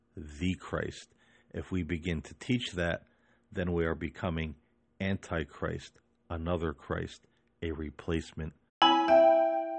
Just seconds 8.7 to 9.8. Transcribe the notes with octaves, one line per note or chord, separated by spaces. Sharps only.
E4 G#5 B5
E5 G5